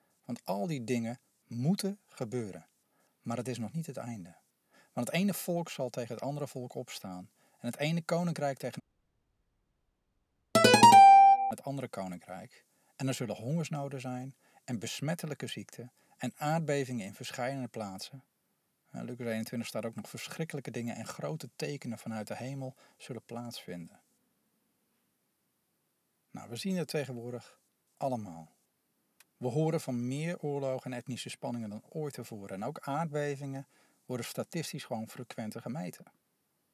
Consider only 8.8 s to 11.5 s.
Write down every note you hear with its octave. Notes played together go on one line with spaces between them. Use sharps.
E5
B4
G#5
A#5
G5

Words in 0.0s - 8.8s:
want al die dingen moeten gebeuren. Maar het is nog niet het einde. Want het ene volk zal tegen het andere volk opstaan, en het ene koninkrijk tegen